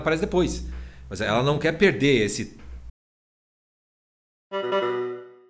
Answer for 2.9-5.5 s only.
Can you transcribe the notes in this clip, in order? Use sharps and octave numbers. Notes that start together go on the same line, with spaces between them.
G3
B2
G3
B2